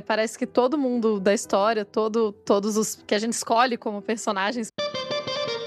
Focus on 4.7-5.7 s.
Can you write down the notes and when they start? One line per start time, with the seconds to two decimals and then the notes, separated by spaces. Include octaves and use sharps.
4.79 D5
4.95 C5
5.11 D5
5.28 C5
5.37 D5
5.48 A#4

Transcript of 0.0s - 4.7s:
Parece que todo mundo da história, todo, todos os que a gente escolhe como personagens